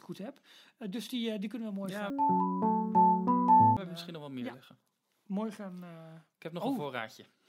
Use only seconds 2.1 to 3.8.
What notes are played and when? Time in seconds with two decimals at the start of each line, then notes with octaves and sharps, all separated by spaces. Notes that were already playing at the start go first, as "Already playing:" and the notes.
Already playing: C#4
2.19 A5
2.29 F#3
2.40 B5
2.62 A3 A5
2.95 F#3 A5
3.27 B3 B5
3.48 A5
3.60 A2